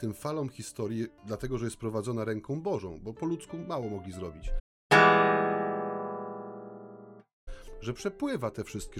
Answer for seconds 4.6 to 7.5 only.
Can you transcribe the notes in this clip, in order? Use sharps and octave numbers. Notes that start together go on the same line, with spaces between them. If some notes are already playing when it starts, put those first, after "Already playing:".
A#2 E3 G3 G#3 B3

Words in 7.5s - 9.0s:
że przepływa te wszystkie,